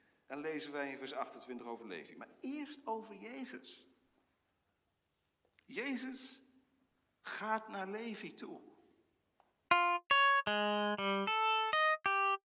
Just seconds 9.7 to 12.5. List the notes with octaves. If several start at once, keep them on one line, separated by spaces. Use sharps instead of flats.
F4
C#5
G#3
G3
A4
D#5
G4